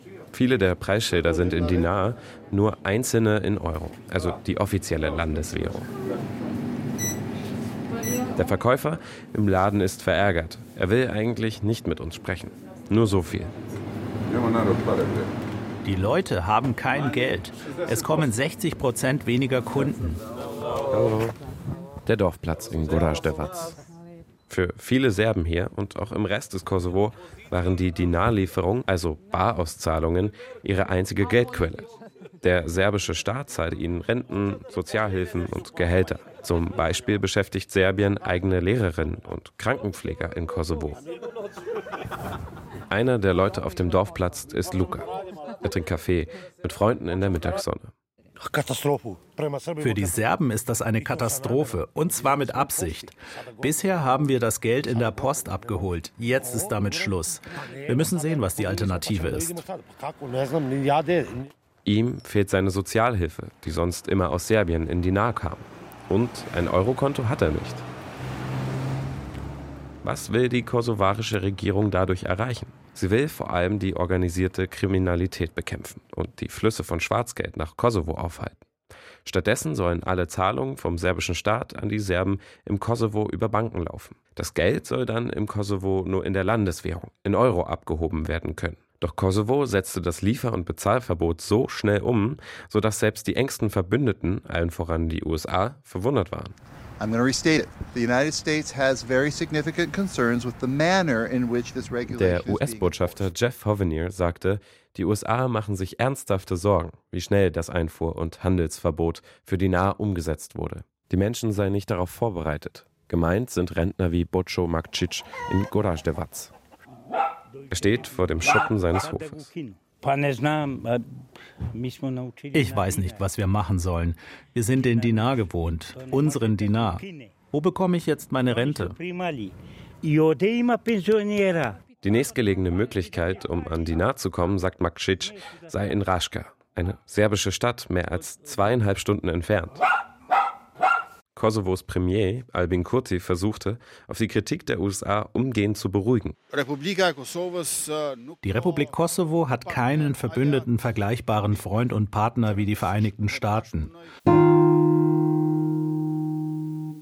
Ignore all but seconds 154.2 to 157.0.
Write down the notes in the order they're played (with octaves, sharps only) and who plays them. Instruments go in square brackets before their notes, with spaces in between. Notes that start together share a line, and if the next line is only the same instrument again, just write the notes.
[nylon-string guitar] D#3 F4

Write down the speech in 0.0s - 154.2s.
Viele der Preisschilder sind in Dinar, nur einzelne in Euro, also die offizielle Landeswährung. Der Verkäufer im Laden ist verärgert. Er will eigentlich nicht mit uns sprechen. Nur so viel. Die Leute haben kein Geld. Es kommen 60 Prozent weniger Kunden. Der Dorfplatz in Gorazdevac. Für viele Serben hier und auch im Rest des Kosovo waren die Dinarlieferungen, also Barauszahlungen, ihre einzige Geldquelle. Der serbische Staat zahlt ihnen Renten, Sozialhilfen und Gehälter. Zum Beispiel beschäftigt Serbien eigene Lehrerinnen und Krankenpfleger in Kosovo. Einer der Leute auf dem Dorfplatz ist Luca. Er trinkt Kaffee mit Freunden in der Mittagssonne. Für die Serben ist das eine Katastrophe, und zwar mit Absicht. Bisher haben wir das Geld in der Post abgeholt. Jetzt ist damit Schluss. Wir müssen sehen, was die Alternative ist. Ihm fehlt seine Sozialhilfe, die sonst immer aus Serbien in Dinar kam. Und ein Eurokonto hat er nicht. Was will die kosovarische Regierung dadurch erreichen? Sie will vor allem die organisierte Kriminalität bekämpfen und die Flüsse von Schwarzgeld nach Kosovo aufhalten. Stattdessen sollen alle Zahlungen vom serbischen Staat an die Serben im Kosovo über Banken laufen. Das Geld soll dann im Kosovo nur in der Landeswährung, in Euro abgehoben werden können. Doch Kosovo setzte das Liefer- und Bezahlverbot so schnell um, sodass selbst die engsten Verbündeten, allen voran die USA, verwundert waren. I'm going to restate it. The United States has very significant concerns with the manner in which this regulation Der US-Botschafter Jeff Hovenier sagte, die USA machen sich ernsthafte Sorgen, wie schnell das Einfuhr- und Handelsverbot für Dinar umgesetzt wurde. Die Menschen seien nicht darauf vorbereitet. Gemeint sind Rentner wie Bocho Makcic in Gorazdevac. Er steht vor dem Schuppen seines Hofes. Ich weiß nicht, was wir machen sollen. Wir sind den Dinar gewohnt, unseren Dinar. Wo bekomme ich jetzt meine Rente? Die nächstgelegene Möglichkeit, um an Dinar zu kommen, sagt Makcic, sei in Raschka, eine serbische Stadt mehr als zweieinhalb Stunden entfernt. Kosovos Premier Albin Kurti versuchte, auf die Kritik der USA umgehend zu beruhigen. Die Republik Kosovo hat keinen verbündeten vergleichbaren Freund und Partner wie die Vereinigten Staaten.